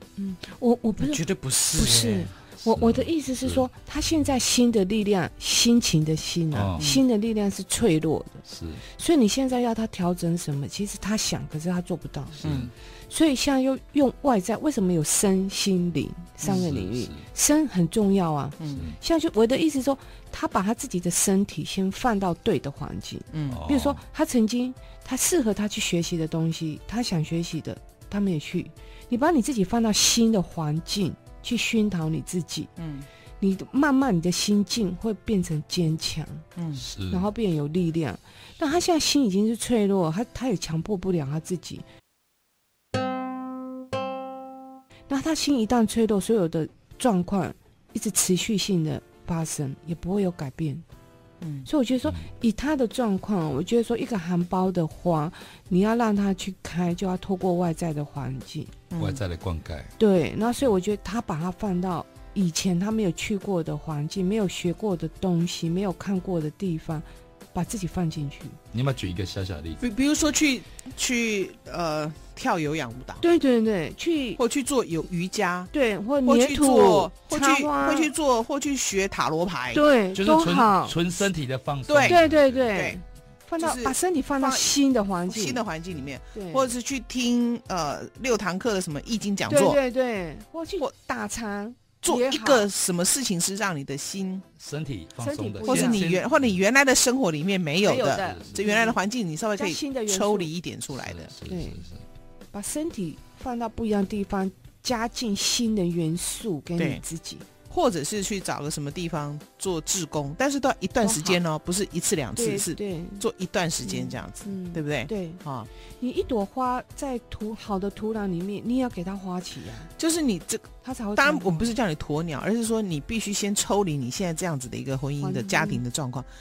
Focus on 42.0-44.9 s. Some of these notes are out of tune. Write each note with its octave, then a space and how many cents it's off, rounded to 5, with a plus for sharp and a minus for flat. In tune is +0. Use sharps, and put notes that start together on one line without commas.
C4 -20
C4 +15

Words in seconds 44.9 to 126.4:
那他心一旦脆弱，所有的状况一直持续性的发生，也不会有改变。嗯，所以我觉得说，以他的状况，我觉得说，一个含苞的花，你要让它去开，就要透过外在的环境，外在的灌溉。对，那所以我觉得他把它放到。以前他没有去过的环境，没有学过的东西，没有看过的地方，把自己放进去。你要不要举一个小小的例子？比比如说去去呃跳有氧舞蹈，对对对，去或去做有瑜伽，对，或或去做，或去或去做，或去学塔罗牌，对，就是纯纯身体的放松。对。对对对，放到把身体放到新的环境，新的环境里面，对，或者是去听呃六堂课的什么易经讲座，对对对，或去打禅。做一个什么事情是让你的心、身体放松的，或是你原或者你原来的生活里面没有的，这原来的环境你稍微可以抽离一点出来的，对，把身体放到不一样的地方，加进新的元素给你自己。或者是去找个什么地方做志工，但是都要一段时间哦，不是一次两次，是做一段时间这样子，对不对？对啊，你一朵花在土好的土壤里面，你也要给它花期啊。就是你这它才会。当然，我不是叫你鸵鸟，而是说你必须先抽离你现在这样子的一个婚姻的家庭的状况，